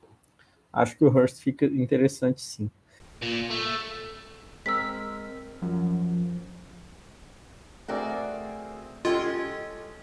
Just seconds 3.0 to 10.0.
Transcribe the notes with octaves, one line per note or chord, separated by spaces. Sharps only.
A#2
A3
G#3 C4 A#4 E6 B6
F#2 F3
A3 C4 F#4 G#4 A#4 D5
G#3 C#4 F4 G4 A4 D#5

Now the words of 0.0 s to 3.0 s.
acho que o Hurst fica interessante sim.